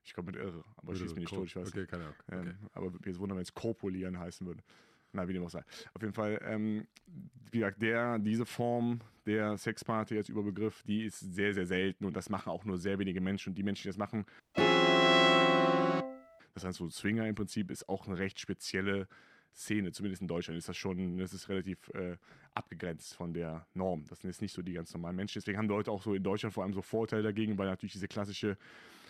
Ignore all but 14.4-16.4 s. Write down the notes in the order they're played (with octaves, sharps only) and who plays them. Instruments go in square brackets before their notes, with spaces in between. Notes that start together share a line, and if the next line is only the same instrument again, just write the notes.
[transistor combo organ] E3 F#3 C#4 [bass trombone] C4 [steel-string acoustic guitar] F4 G#4 [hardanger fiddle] E5